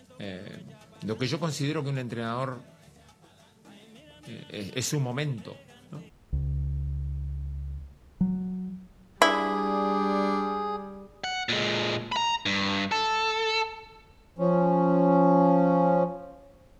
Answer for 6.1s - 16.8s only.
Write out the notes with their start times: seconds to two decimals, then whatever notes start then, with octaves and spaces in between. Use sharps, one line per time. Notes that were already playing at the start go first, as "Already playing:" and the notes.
6.33 C#2
8.21 F#3
9.22 G3 D4 E4 G#4
11.24 F#5
11.49 A#2 G#3
12.12 A#5 B5
12.46 G2
12.92 A4
14.39 F3 C#4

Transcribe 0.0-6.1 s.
eh, lo que yo considero que un entrenador eh, es, su momento.